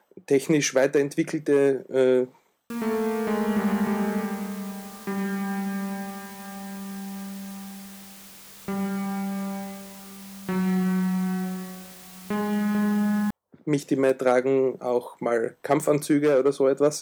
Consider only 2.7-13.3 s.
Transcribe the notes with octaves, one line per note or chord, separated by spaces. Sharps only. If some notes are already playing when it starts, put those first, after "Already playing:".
Already playing: A#3
A3
G#3
G3
G3
G3
G3
F#3
G#3
G#3